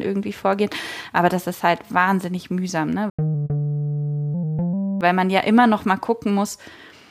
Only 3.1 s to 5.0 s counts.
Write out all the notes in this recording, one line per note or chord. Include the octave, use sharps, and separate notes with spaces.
D#3
D3
D3
F3
D#3
F3
G3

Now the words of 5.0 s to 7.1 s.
weil man ja immer noch mal gucken muss,